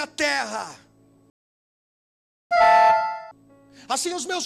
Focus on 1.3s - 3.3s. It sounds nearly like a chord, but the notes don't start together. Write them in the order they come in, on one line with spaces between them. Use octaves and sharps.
F5 E5 A5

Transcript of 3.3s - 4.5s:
assim os meus